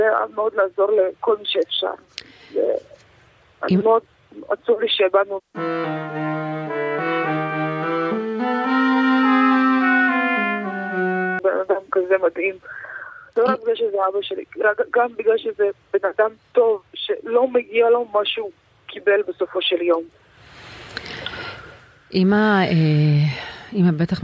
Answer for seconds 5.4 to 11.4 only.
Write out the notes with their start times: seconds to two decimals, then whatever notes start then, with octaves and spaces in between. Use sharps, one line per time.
5.56 E3 F4
5.84 D#3
6.12 D#3
6.69 D3 E4
6.98 E3 F#4
7.25 D#3 G4
7.54 D#3
7.82 E3
8.11 A3
8.39 B3 A4
8.67 C4 A#4
8.95 A#4
9.24 G#4
9.52 G4
9.81 F#4
10.09 B3 F4
10.36 G#3
10.65 G3 F#4
10.93 F#3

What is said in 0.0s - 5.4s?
היה מאוד לעזור לכל מי שאפשר. ואני מאוד עצוב לי שאיבדנו